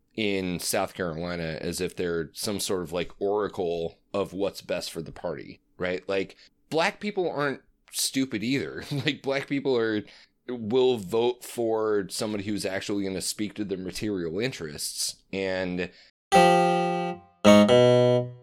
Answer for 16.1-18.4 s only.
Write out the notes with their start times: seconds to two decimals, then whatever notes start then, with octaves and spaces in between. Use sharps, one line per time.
16.32 F3 G4
17.45 G#2 D#4 C#6
17.69 B2